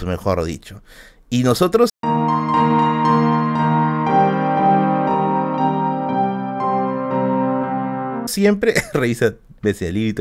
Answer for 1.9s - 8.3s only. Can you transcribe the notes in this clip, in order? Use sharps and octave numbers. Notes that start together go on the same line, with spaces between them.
D#3 A#3 A#5
C6
C6
D#3 A#3 A#5
A#5
D#3 A#3 C6
D#3 A#3 A#5
D#3 G3 C4 G5
D#3 G3 C4 G5
D#3 G3 C4 A#5
G5
D#3 G3 C4 A#5
C3 G3 C4 G5
C3 G3 C4 C6
C3 G3 C4 A#5
C3 G3 C4
A#3